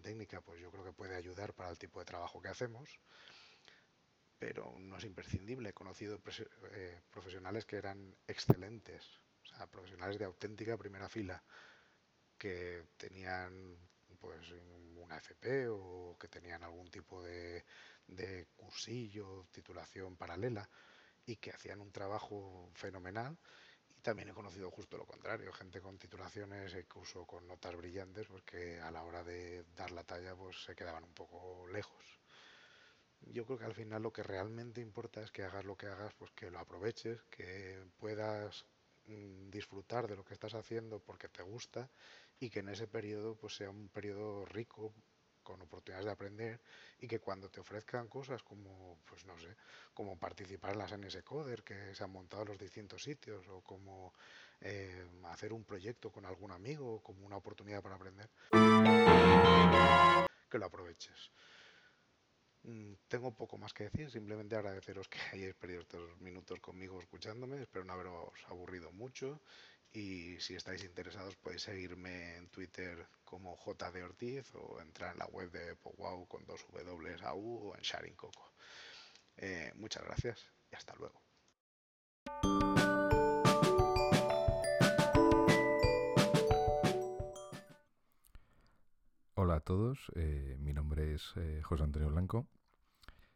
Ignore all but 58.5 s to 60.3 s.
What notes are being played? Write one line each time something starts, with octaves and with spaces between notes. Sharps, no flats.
A2 A4 B5 D6
A#4 F#5 A5
F1 B1 F#2 F3
F3 C6
E3 F4 C#5 B5 C6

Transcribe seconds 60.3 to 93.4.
que lo aproveches. Mm, tengo poco más que decir, simplemente agradeceros que hayáis perdido estos minutos conmigo escuchándome, espero no haberos aburrido mucho y si estáis interesados podéis seguirme en Twitter como JD Ortiz o entrar en la web de Powwow con dos W AU o en Sharing Coco. Eh, muchas gracias y hasta luego. Hola a todos, eh, mi nombre es eh, José Antonio Blanco.